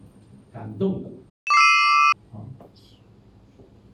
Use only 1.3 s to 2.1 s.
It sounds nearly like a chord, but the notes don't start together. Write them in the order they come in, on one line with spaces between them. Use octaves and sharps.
E7 D6 C7 E6 D#7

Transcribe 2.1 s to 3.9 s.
啊。